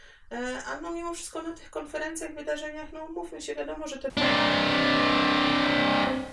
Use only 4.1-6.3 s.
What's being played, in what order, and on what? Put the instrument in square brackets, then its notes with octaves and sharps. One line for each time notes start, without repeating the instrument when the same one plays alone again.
[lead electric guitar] C4 D4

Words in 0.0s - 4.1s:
E, a no mimo wszystko na tych konferencjach, wydarzeniach, no mówmy się, wiadomo, że te